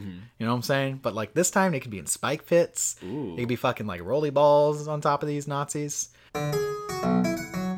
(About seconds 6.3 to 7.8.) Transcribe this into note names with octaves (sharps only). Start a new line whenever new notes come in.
D3
G#4
F#4
B1
E4
F#5
F#3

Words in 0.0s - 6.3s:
Mm-hmm. You know what I'm saying? But like this time, they could be in spike pits. Ooh. They could be fucking like rolly balls on top of these Nazis.